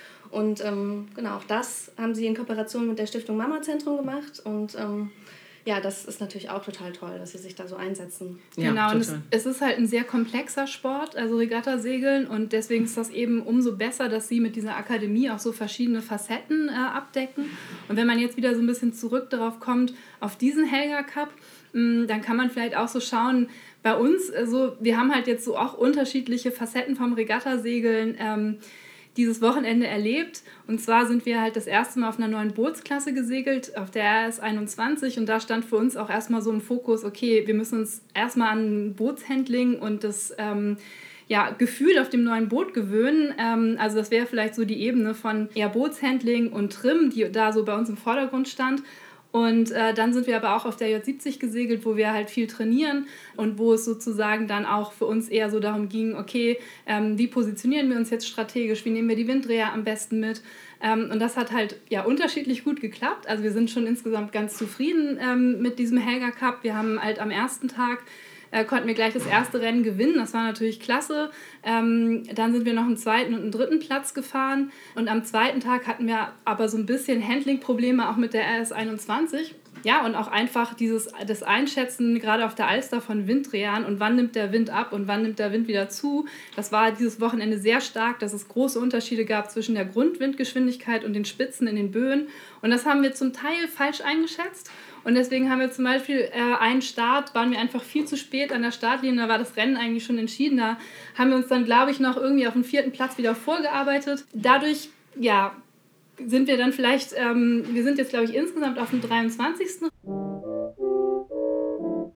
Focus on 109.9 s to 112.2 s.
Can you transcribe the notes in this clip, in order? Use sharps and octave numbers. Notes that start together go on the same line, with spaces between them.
D3 D#3 G3
A2 E4 C5 D5
C4 F#4 G4
D#4 A4 B4 C#5
F3 F#3 A3 D4 E4